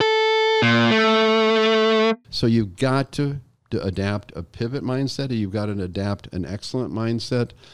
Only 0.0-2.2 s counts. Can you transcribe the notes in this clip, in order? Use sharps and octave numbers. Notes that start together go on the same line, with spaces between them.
A4
A#2
A3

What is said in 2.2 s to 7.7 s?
so you've got to, to adapt a pivot mindset or you've got to adapt an excellent mindset